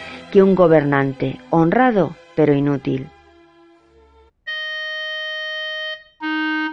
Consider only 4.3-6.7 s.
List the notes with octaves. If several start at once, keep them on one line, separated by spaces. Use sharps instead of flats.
D#5
D#4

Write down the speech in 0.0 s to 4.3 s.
que un gobernante honrado pero inútil.